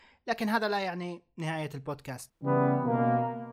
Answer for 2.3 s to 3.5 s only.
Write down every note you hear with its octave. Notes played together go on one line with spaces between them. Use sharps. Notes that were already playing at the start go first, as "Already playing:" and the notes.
C#3 E3 G3 B3
B2 A#3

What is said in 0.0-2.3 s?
لكن هذا لا يعني نهاية البودكاست.